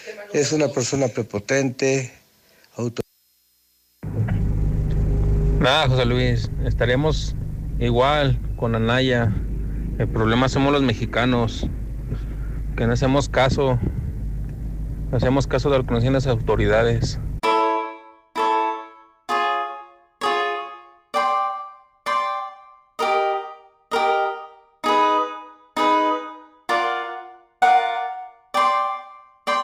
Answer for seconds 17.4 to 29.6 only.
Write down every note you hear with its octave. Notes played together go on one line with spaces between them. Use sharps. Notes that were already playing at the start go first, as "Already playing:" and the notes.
E4 A4 C#5
E4 A4 C#5
F4 G#4 C#5
F4 G#4 C#5
D5 G5 C6
D5 G5 C6
G4 A#4 D#5
G4 A#4 D#5
D#4 G#4 B4
D#4 G#4 B4
F4 A#4 D5 F#5
F4 A#4 D5 F#5
D5 G5 C6
D5 G5 C6